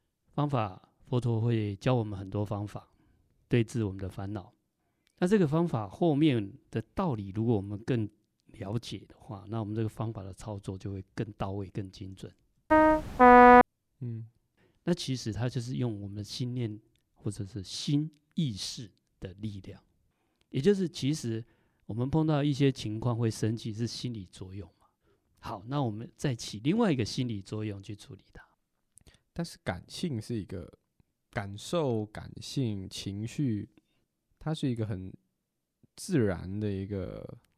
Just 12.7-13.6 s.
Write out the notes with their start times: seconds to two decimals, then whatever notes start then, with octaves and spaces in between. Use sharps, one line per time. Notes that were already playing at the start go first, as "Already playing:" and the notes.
Already playing: D#4
13.20 B3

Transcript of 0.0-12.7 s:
方法佛陀会教我们很多方法，对治我们的烦恼。那这个方法后面的道理，如果我们更了解的话，那我们这个方法的操作就会更到位、更精准。